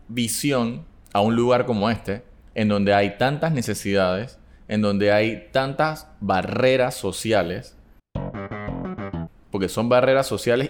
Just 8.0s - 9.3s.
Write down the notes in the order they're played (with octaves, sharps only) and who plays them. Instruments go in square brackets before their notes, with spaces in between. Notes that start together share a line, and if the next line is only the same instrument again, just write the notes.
[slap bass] F#1
G2
G#2
F1
F#3
G2
E2